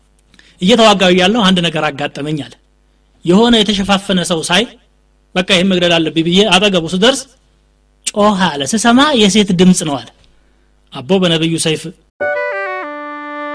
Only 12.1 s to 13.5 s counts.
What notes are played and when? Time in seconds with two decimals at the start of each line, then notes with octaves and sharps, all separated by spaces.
12.21 D5 F#5
12.35 B4
12.52 G4
12.67 F#4
12.83 D4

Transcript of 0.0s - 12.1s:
እየተዋጋው ያለው አንድ ነገር አጋጠመኝ አለ። የሆነ የተሸፋፈነ ሰው ሳይ በቃ ይህን መግደል አለብኝ ብዬ አጠገቡ ስደርስ ጮኸ አለ። ስሰማ የሴት ድምፅ ነው አለ። አቦ በነብዩ ሰይፍ